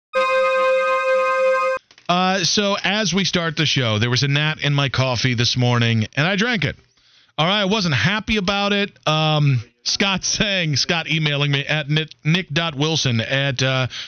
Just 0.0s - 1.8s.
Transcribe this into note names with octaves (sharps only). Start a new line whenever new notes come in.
C5 D#6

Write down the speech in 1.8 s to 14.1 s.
Uh, so as we start the show, there was a gnat in my coffee this morning, and I drank it. All right, I wasn't happy about it. Um, Scott saying, Scott emailing me at nick, nick.wilson at uh,